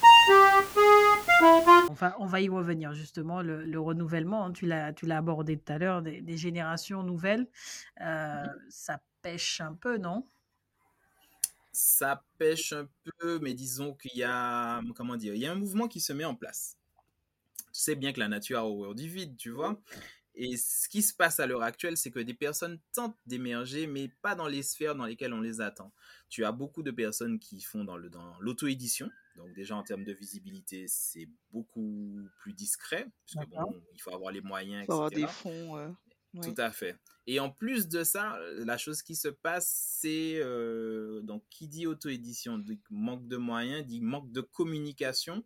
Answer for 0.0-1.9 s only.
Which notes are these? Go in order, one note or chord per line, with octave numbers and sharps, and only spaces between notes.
A#5
G4
G#4
F5
E4
F4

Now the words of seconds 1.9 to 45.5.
Enfin, on va y revenir, justement, le, renouvellement, hein, tu l'as abordé tout à l'heure, des, générations nouvelles, ça pêche un peu, non? Ça pêche un peu, mais disons qu'il y a, comment dire, il y a un mouvement qui se met en place. Tu sais bien que la nature a horreur du vide, tu vois. Et ce qui se passe à l'heure actuelle, c'est que des personnes tentent d'émerger, mais pas dans les sphères dans lesquelles on les attend. Tu as beaucoup de personnes qui font dans l'auto-édition. Donc déjà en termes de visibilité, c'est beaucoup plus discret, puisque bon, il faut avoir les moyens, il faut avoir des fonds. Tout à fait. Et en plus de ça, la chose qui se passe, c'est euh, donc qui dit auto-édition, dit manque de moyens, dit manque de communication.